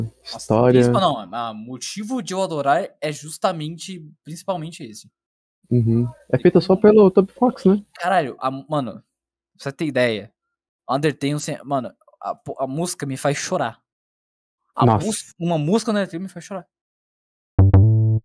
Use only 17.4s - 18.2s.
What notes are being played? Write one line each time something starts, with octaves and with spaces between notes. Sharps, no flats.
G2
G2
A2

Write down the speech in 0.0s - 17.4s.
Nossa, História. não, o motivo de eu adorar é justamente, principalmente esse. Uhum. É feita só pelo Top Fox, né? Caralho, a- mano, pra você ter ideia, Undertale, mano, a, a música me faz chorar. A Nossa. música- uma música no Electric me faz chorar.